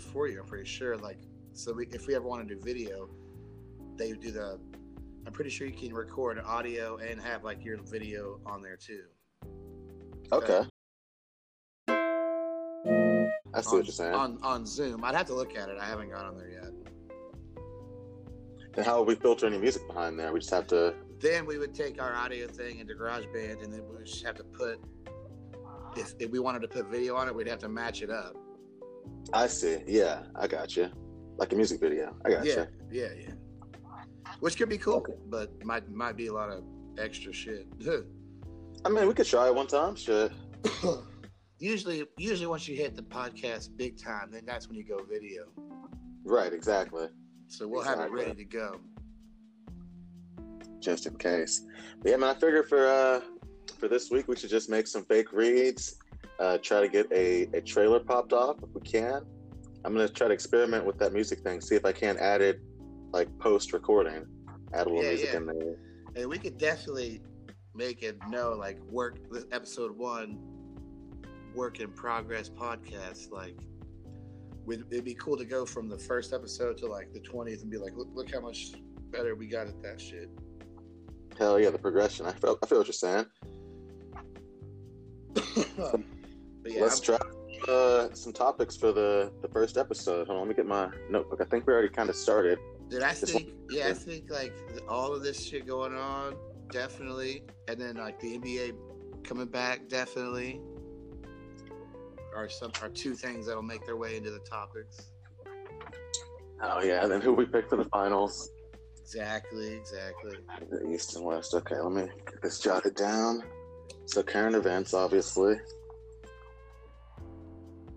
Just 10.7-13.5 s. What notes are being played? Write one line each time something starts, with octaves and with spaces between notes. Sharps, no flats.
E4 C5
A#2 F3 A3 D#5